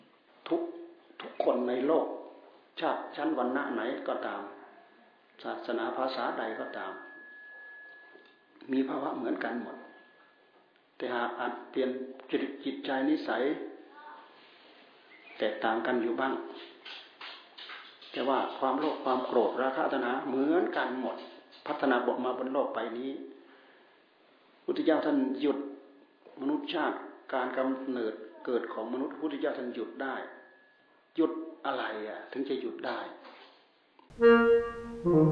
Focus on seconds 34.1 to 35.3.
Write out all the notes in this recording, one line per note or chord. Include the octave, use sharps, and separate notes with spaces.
A#3
F3
D#3